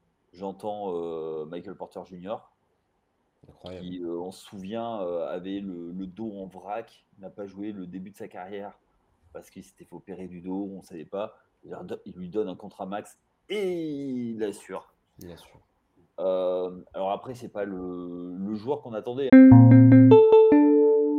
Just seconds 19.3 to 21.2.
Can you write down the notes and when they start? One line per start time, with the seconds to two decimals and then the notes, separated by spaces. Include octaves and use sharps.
19.32 C4
19.51 A#2
19.71 C4
19.92 C4
20.11 A4
20.32 A4
20.52 D4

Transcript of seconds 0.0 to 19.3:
J'entends euh, Michael Porter Jr., Incroyable. qui, euh, on se souvient, euh, avait le, le dos en vrac, n'a pas joué le début de sa carrière parce qu'il s'était fait opérer du dos, on ne savait pas. Il lui donne un contrat max et il assure. Euh, alors après, c'est pas le, le joueur qu'on attendait.